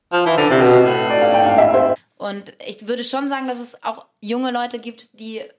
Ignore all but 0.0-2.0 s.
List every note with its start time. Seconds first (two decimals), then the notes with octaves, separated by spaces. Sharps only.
0.13 F3
0.26 E3
0.37 D3
0.50 C3
0.62 B2
0.85 A2
1.10 D5
1.22 F5
1.34 G5
1.46 F5
1.58 E5
1.74 C5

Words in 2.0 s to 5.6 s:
Und ich würde schon sagen, dass es auch junge Leute gibt, die